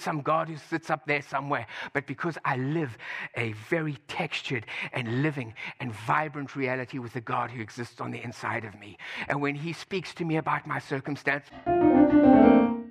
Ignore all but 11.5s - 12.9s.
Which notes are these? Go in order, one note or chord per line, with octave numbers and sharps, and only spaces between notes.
F4
D#4
C4
D4
D4
C4
A3
A#3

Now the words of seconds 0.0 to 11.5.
some God who sits up there somewhere, but because I live a very textured and living and vibrant reality with the God who exists on the inside of me. And when He speaks to me about my circumstance